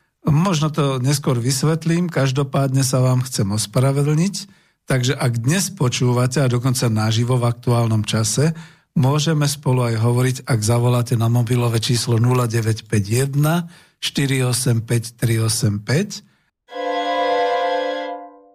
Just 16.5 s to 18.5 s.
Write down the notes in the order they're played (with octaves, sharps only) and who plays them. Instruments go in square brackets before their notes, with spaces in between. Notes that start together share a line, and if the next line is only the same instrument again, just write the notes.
[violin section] D4 B4 C5 F5 B5 G#6